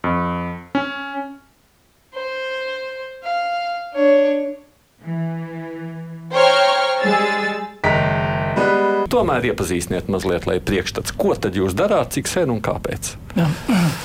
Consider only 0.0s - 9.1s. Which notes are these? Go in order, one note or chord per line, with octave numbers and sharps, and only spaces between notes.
F2
C#4
C5
F5
D4 C#5
E3
C5 C#5 G5 A#5 C#6 F6
G3 G#3 G#4 E6 A6
F#1 D#3 G#3 A#5 B6
G3 G#3 B3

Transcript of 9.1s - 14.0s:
Tomēr iepazīstiniet mazliet, lai priekšstats, ko tad jūs darāt, cik sen un kāpēc. Jā.